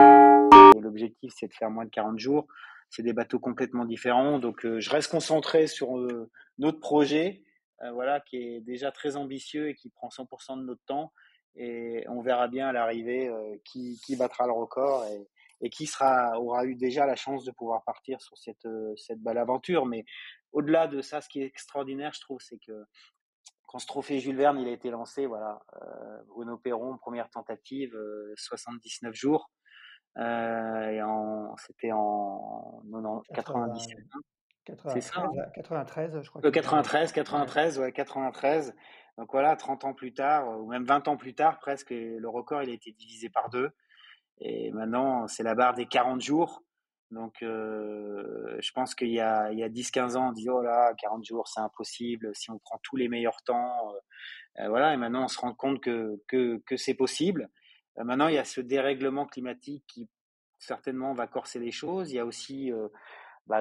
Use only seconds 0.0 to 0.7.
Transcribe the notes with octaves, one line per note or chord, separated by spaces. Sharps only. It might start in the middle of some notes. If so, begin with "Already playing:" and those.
Already playing: D4 G#4 F5 G#5
D4 G4 A#5 D6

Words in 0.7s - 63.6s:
l'objectif, c'est de faire moins de 40 jours, c'est des bateaux complètement différents. Donc, euh, je reste concentré sur euh, notre projet, euh, voilà, qui est déjà très ambitieux et qui prend 100% de notre temps. Et on verra bien à l'arrivée qui, qui battra le record et, et qui sera aura eu déjà la chance de pouvoir partir sur cette cette belle aventure. Mais au-delà de ça, ce qui est extraordinaire, je trouve, c'est que quand ce trophée Jules Verne il a été lancé, voilà, euh, Bruno Perron, première tentative, euh, 79 jours, euh, et en, c'était en 90, 97. 93, 93, je crois. 93, 93, ouais, 93. Donc voilà, 30 ans plus tard, ou même 20 ans plus tard, presque, le record, il a été divisé par deux. Et maintenant, c'est la barre des 40 jours. Donc, euh, je pense qu'il y a, il y a 10-15 ans, on disait, oh là, 40 jours, c'est impossible, si on prend tous les meilleurs temps. Euh, voilà, et maintenant, on se rend compte que, que, que c'est possible. Euh, maintenant, il y a ce dérèglement climatique qui certainement va corser les choses. Il y a aussi, euh, bah,